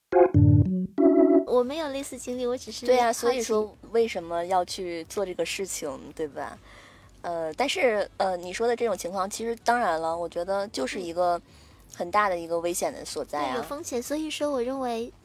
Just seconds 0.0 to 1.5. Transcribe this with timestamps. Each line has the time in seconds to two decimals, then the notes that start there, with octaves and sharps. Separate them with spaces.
0.12 F4 F#4 C5 F5 F#5 G#5
0.34 F#2 A2 D3 D4
0.66 F#3
0.98 C#4 D4 E4 F#4 E5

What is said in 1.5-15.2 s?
我没有类似经历，我只是对呀、所以说为什么要去做这个事情，对吧？呃，但是呃，你说的这种情况，其实当然了，我觉得就是一个很大的一个危险的所在啊有啊。风险，所以说我认为。